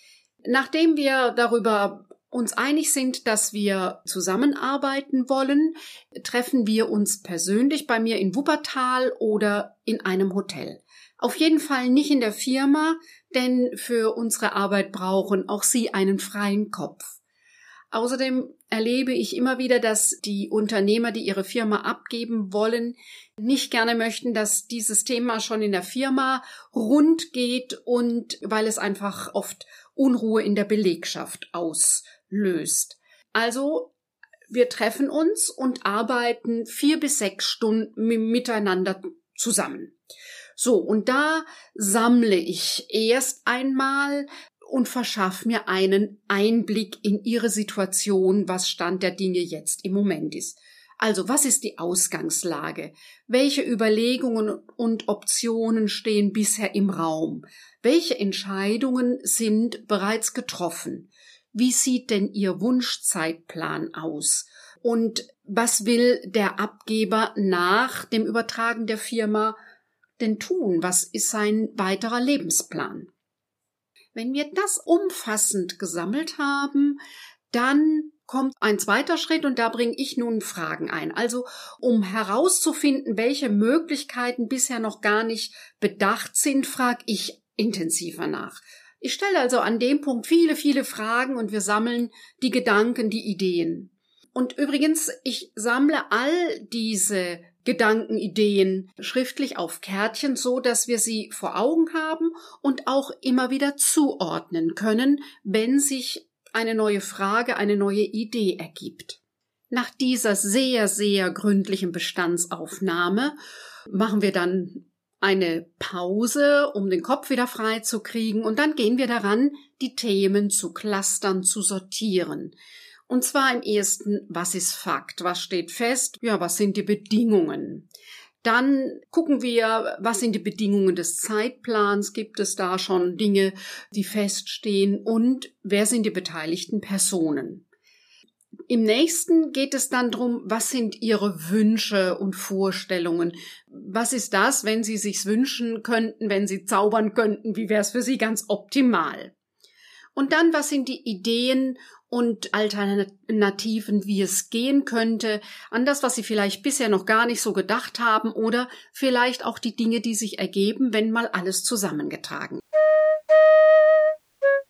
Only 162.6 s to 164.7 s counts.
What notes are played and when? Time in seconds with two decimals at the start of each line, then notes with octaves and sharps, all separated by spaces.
162.73 D#5
163.29 D#5
164.42 C#5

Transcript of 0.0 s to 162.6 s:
Nachdem wir darüber uns einig sind, dass wir zusammenarbeiten wollen, treffen wir uns persönlich bei mir in Wuppertal oder in einem Hotel. Auf jeden Fall nicht in der Firma, denn für unsere Arbeit brauchen auch Sie einen freien Kopf. Außerdem erlebe ich immer wieder, dass die Unternehmer, die ihre Firma abgeben wollen, nicht gerne möchten, dass dieses Thema schon in der Firma rund geht und weil es einfach oft Unruhe in der Belegschaft auslöst. Also wir treffen uns und arbeiten vier bis sechs Stunden miteinander zusammen. So, und da sammle ich erst einmal und verschaffe mir einen Einblick in ihre Situation, was Stand der Dinge jetzt im Moment ist. Also, was ist die Ausgangslage? Welche Überlegungen und Optionen stehen bisher im Raum? Welche Entscheidungen sind bereits getroffen? Wie sieht denn Ihr Wunschzeitplan aus? Und was will der Abgeber nach dem Übertragen der Firma denn tun? Was ist sein weiterer Lebensplan? Wenn wir das umfassend gesammelt haben, dann kommt ein zweiter Schritt und da bringe ich nun Fragen ein. Also um herauszufinden, welche Möglichkeiten bisher noch gar nicht bedacht sind, frage ich intensiver nach. Ich stelle also an dem Punkt viele, viele Fragen und wir sammeln die Gedanken, die Ideen. Und übrigens, ich sammle all diese Gedanken, Ideen schriftlich auf Kärtchen, so dass wir sie vor Augen haben und auch immer wieder zuordnen können, wenn sich eine neue Frage, eine neue Idee ergibt. Nach dieser sehr, sehr gründlichen Bestandsaufnahme machen wir dann eine Pause, um den Kopf wieder frei zu kriegen, und dann gehen wir daran, die Themen zu clustern, zu sortieren. Und zwar im ersten, was ist Fakt? Was steht fest? Ja, was sind die Bedingungen? Dann gucken wir, was sind die Bedingungen des Zeitplans? Gibt es da schon Dinge, die feststehen? Und wer sind die beteiligten Personen? Im nächsten geht es dann darum, was sind Ihre Wünsche und Vorstellungen? Was ist das, wenn Sie sich's wünschen könnten, wenn Sie zaubern könnten? Wie wäre es für Sie ganz optimal? Und dann, was sind die Ideen und Alternativen, wie es gehen könnte, an das, was Sie vielleicht bisher noch gar nicht so gedacht haben oder vielleicht auch die Dinge, die sich ergeben, wenn mal alles zusammengetragen